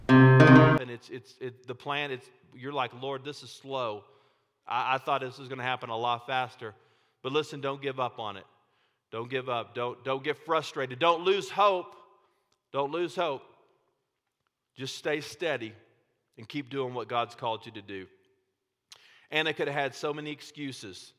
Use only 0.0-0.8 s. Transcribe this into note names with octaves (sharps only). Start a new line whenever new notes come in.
C3
D#3
C3
D#3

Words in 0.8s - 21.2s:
and it's, it's it, the plan. It's, you're like, Lord, this is slow. I, I thought this was going to happen a lot faster. But listen, don't give up on it. Don't give up. Don't, don't get frustrated. Don't lose hope. Don't lose hope. Just stay steady and keep doing what God's called you to do. Anna could have had so many excuses